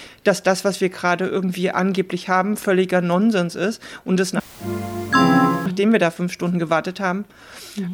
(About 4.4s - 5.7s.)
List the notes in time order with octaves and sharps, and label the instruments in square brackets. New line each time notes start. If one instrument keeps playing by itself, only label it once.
[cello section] G2 A3 F4
[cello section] C#3 E3 F3 [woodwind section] C4 [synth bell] C6 E6 G#6